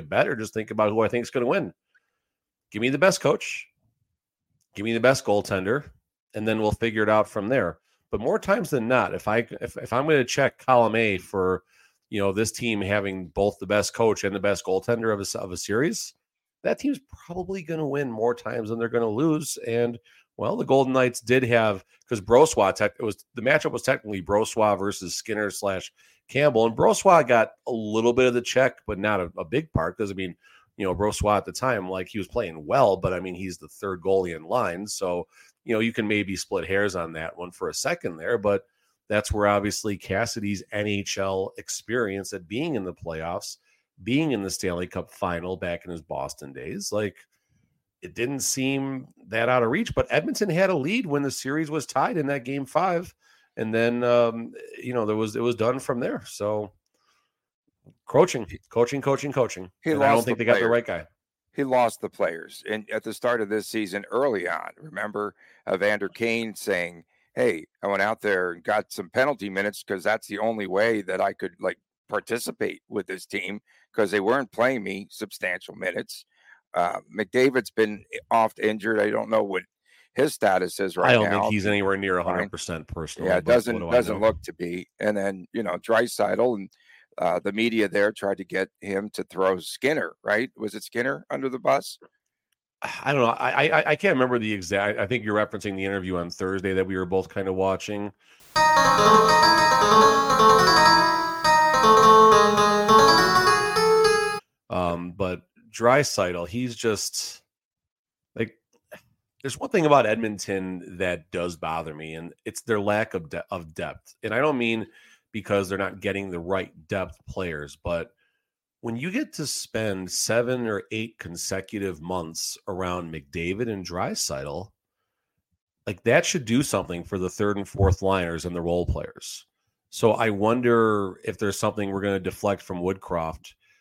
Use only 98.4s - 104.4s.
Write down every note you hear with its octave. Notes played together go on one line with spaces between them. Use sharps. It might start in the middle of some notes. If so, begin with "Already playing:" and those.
D#4
C#4
C4
G#3
A3
C4
D#4
E4
D#4
C4
G#3
A3
C#4
C4
A3
C4
F#4
E4
D#4
E4
D#4
C4
A3
C4
A3
G#3
G#3
A3
C#4
E4
F#4
F#4
G#4
A4
G#4